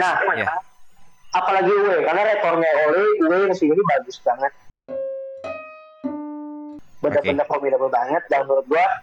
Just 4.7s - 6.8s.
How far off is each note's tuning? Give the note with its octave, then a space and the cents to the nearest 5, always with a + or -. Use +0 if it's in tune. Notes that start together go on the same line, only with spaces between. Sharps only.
C5 +45
D#5 +5
D4 +20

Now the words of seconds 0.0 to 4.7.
nah, Ya. apalagi away karena rekornya oleh away musim ini bagus banget